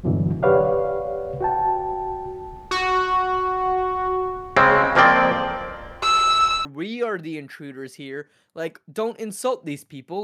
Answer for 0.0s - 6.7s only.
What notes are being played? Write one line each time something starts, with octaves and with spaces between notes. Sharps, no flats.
E2 G2 B2 D3 E3 F#3
G4 B4 C#5 D5 F5 F#5
F#4 G5 A5
F#4
C#3 G#3 C4
F2 F3 A#3 C4 D5 G5
E6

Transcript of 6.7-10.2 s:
We are the intruders here. Like, don't insult these people.